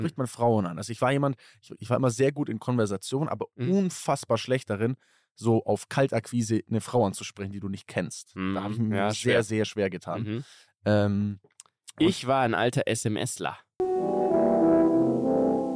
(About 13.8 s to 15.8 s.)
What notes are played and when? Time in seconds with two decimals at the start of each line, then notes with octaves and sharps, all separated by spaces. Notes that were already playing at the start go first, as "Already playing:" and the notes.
Already playing: F#4
13.96 G#2 E3 G3 B3
14.28 A#2 E3 G3 A#3 E4
14.59 A#2 E3 G3 B3 E4
14.90 E2 C3 F3 A#3
15.21 G2 E3 A3 C4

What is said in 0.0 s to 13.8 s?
spricht man Frauen an? Also ich war jemand, ich, ich war immer sehr gut in Konversation, aber Mhm. unfassbar schlecht darin, so auf Kaltakquise eine Frau anzusprechen, die du nicht kennst. Mhm. Da habe ich mir Ja, sehr, sehr schwer getan. Mhm. Ähm, Ich war ein alter SMSler.